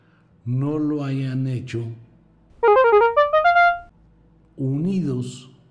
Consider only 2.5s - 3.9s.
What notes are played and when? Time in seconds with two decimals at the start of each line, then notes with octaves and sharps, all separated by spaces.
2.63 A#4
2.68 G#4
2.76 C5
2.84 A#4
2.92 G#4
3.01 A#4
3.17 D5
3.33 D#5
3.44 F5
3.55 F5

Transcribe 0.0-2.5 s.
no lo hayan hecho